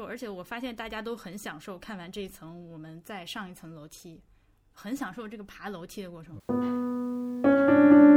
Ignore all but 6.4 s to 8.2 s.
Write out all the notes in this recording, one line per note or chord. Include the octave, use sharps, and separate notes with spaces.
B3
C#4
D4
D4